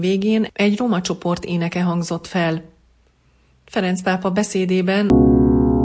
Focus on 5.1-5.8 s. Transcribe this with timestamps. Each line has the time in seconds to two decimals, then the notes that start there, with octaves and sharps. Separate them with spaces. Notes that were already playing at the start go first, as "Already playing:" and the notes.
Already playing: C#2 B2 F#4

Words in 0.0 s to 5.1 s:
végén egy roma csoport éneke hangzott fel. Ferenc pápa beszédében